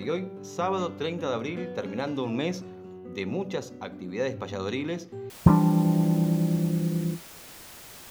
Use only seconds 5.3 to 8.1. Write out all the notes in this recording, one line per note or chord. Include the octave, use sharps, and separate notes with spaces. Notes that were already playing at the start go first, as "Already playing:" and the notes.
E3 F3 G3 D4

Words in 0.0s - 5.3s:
Y hoy, sábado 30 de abril, terminando un mes de muchas actividades payadoriles